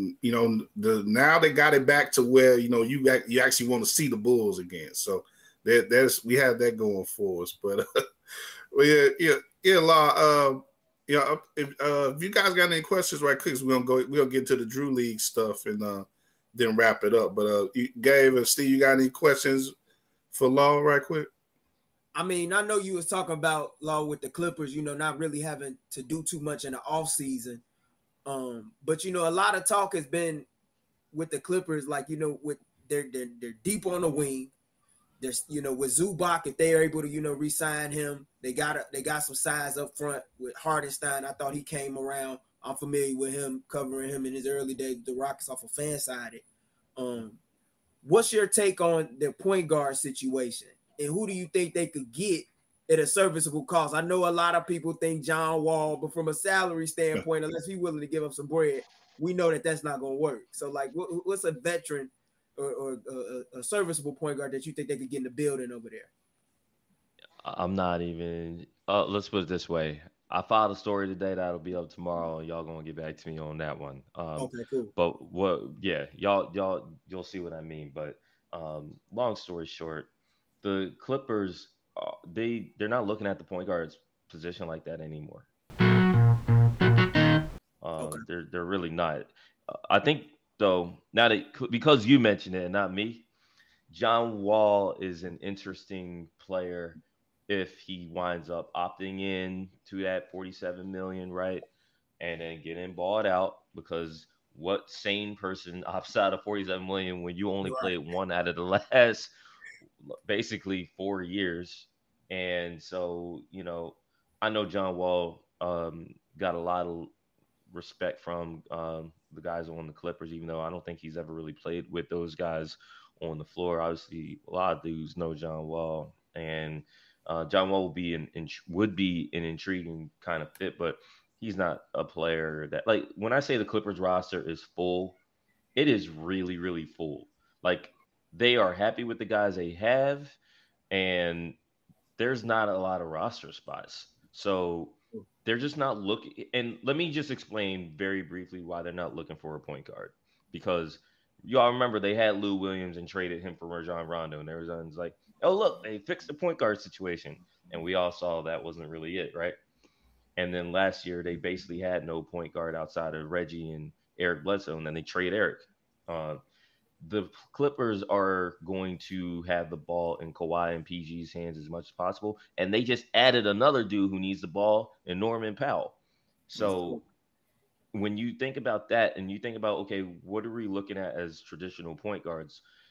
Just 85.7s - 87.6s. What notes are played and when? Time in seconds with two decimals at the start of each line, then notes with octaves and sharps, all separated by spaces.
85.80 A#2 F#3 F#4
86.14 A#2
86.48 A#2
86.81 A#2 F#3 F#4
86.98 F#3 F#4
87.15 A#2 D#3 D#4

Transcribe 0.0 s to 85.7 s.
you know, the now they got it back to where you know you you actually want to see the Bulls again. So that there's we have that going for us. But uh, well, yeah, yeah, yeah, law. Uh, yeah, if, uh, if you guys got any questions, right quick, we're gonna go. We'll get to the Drew League stuff and uh, then wrap it up. But uh, Gabe and Steve, you got any questions for Law right quick? I mean, I know you was talking about Law with the Clippers, you know, not really having to do too much in the off season. Um, but you know, a lot of talk has been with the Clippers, like you know, with they're they're, they're deep on the wing. There's you know with Zubac, if they are able to you know re-sign him, they got a, they got some size up front with Hartenstein. I thought he came around I'm familiar with him covering him in his early days, the Rockets off of FanSided. Um, what's your take on the point guard situation, and who do you think they could get at a serviceable cost? I know a lot of people think John Wall, but from a salary standpoint, unless he's willing to give up some bread, we know that that's not going to work. So, like, what, what's a veteran or, or a, a serviceable point guard that you think they could get in the building over there? I'm not even. Uh, let's put it this way: I filed a story today that'll be up tomorrow, y'all gonna get back to me on that one. Um, okay, cool. But what? Yeah, y'all, y'all, you'll see what I mean. But um, long story short, the Clippers, uh, they they're not looking at the point guard's position like that anymore.